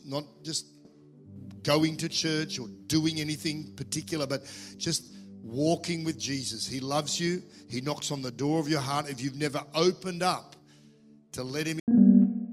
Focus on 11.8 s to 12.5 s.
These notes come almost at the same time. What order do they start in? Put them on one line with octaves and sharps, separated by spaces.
A#3 B3 G#3 G3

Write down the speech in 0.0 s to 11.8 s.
not just going to church or doing anything particular, but just walking with Jesus. He loves you. He knocks on the door of your heart. If you've never opened up to let Him